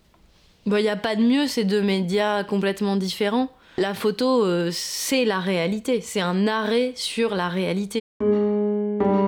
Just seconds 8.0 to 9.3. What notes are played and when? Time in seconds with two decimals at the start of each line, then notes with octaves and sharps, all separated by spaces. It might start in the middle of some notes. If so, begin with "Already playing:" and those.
8.20 G#3
9.00 G3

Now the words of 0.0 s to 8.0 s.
Bon, il n'y a pas de mieux, c'est deux médias complètement différents. La photo, euh, c'est la réalité, c'est un arrêt sur la réalité.